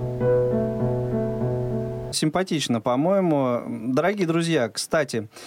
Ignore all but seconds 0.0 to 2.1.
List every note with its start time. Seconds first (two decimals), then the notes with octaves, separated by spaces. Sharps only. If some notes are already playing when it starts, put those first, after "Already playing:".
Already playing: B2 A3
0.20 B2 B4
0.51 A3
0.80 B2
1.11 A3
1.41 B2
1.70 A3